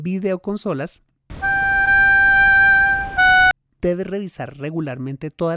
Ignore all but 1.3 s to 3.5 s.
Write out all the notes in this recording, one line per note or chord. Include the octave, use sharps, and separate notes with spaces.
G5
G5
F#5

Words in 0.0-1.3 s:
videoconsolas,